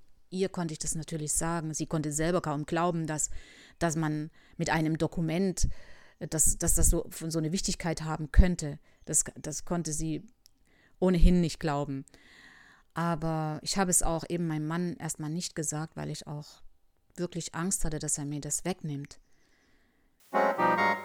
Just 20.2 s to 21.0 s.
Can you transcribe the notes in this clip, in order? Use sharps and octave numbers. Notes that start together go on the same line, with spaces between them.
F#3 G#3 A3 C4 C#4 F#4
B2 F3 G3 D#4 G4
G2 F#3 G#3 F5 A#5 C#6